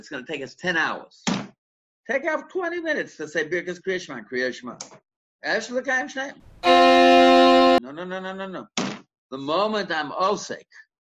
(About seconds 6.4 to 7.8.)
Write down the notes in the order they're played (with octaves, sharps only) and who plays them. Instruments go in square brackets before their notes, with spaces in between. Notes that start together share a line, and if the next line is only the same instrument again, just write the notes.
[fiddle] C4 F4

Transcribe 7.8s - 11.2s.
No, no, no, no, no, no. The moment I'm Osek